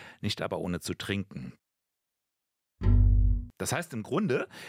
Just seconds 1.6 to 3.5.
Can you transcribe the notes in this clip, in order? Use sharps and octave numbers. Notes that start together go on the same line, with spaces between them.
G1 E2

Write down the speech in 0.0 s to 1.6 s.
nicht aber ohne zu trinken.